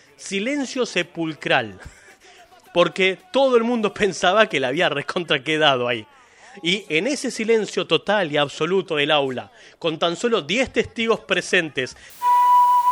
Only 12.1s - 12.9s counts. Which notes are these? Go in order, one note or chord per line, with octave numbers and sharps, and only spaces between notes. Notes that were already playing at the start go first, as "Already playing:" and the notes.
B5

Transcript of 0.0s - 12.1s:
silencio sepulcral. Porque todo el mundo pensaba que la había recontra quedado ahí. Y en ese silencio total y absoluto del aula, con tan solo 10 testigos presentes